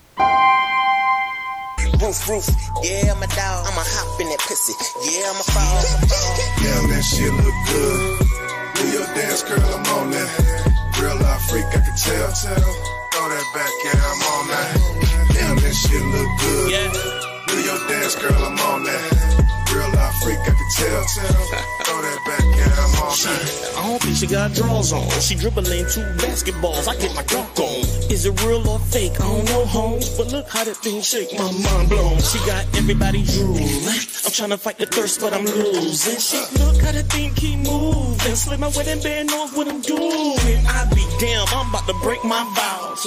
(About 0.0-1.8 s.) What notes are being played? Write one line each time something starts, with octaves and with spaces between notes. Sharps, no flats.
G5 C6